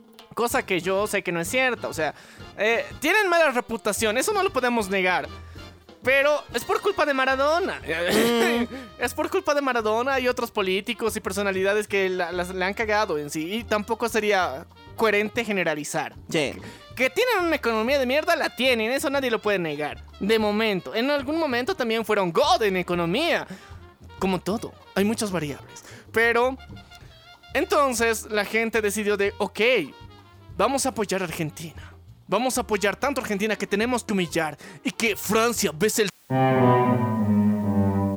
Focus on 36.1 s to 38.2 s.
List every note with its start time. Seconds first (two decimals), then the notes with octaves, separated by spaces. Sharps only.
36.31 C3
36.59 B2
36.88 A2
37.17 G#2
37.61 G2